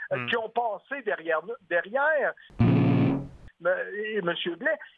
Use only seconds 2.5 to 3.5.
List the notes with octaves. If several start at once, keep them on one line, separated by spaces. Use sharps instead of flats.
A#2 C#3 F3